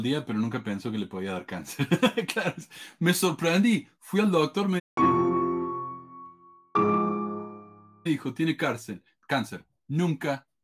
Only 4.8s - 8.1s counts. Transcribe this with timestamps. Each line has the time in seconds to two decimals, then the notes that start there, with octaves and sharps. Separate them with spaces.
4.97 F2 C3 F3 C#6
6.75 G#2 F3 G#3 D6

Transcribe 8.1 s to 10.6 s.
dijo, tiene cáncer. Cáncer. Nunca